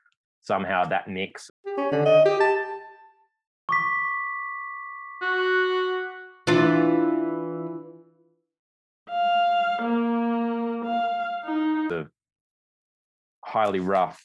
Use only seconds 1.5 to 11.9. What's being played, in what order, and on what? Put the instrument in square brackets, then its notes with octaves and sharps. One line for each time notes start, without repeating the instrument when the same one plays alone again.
[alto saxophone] G4
C#4
D3
D#5
G4
A5
[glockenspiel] C#6 D6 B6
[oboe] F#4
[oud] E3 D4 F4
[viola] F5
A#3
F5
D#4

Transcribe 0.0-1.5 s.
somehow that mix